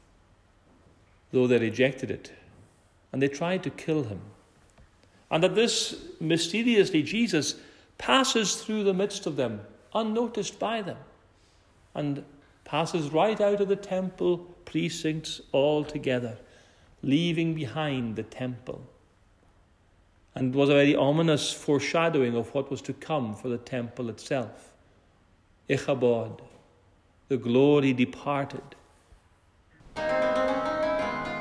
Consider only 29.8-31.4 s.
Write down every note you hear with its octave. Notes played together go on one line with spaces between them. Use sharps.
B2 G3 A#3 D#4
C4
B3
C4
C#4
D#4
E4
D#3 G#3 B3 F4
F4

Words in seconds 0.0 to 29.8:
though they rejected it. And they tried to kill him. And that this mysteriously Jesus passes through the midst of them, unnoticed by them, and passes right out of the temple precincts altogether, leaving behind the temple. And was a very ominous foreshadowing of what was to come for the temple itself. Ichabod, the glory departed.